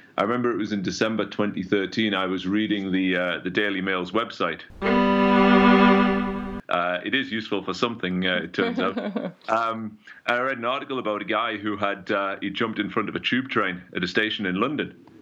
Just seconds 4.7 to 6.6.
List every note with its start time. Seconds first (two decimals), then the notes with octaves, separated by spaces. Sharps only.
4.81 G3 B3